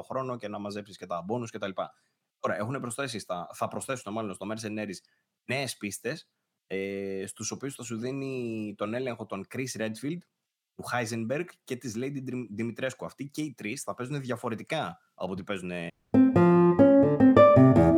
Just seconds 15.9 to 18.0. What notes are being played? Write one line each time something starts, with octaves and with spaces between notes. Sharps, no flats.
C4
F3
C#4
D3
C4
D5
C3
E2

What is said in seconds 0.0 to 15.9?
χρόνο και να μαζέψεις και τα bonus κτλ. Τώρα, έχουν προσθέσει στα, θα προσθέσουν μάλλον στο Mercenaries νέες πίστες, ε, στους οποίους θα σου δίνει τον έλεγχο των Chris Redfield, του Heisenberg και της Lady Dimitrescu. Αυτοί και οι τρεις θα παίζουν διαφορετικά από ό,τι, παίζουν,